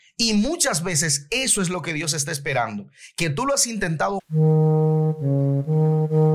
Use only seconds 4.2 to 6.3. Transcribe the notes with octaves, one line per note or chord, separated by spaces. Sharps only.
D#3
C#3
D#3
D#3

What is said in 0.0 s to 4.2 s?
Y muchas veces eso es lo que Dios está esperando, que tú lo has intentado